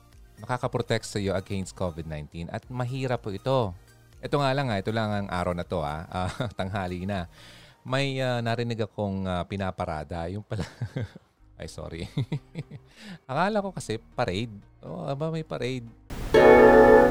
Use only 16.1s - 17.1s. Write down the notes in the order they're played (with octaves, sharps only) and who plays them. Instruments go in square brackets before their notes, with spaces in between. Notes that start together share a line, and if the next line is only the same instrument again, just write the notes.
[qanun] B2 C#5 [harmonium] E3 B3 C#4 [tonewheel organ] A4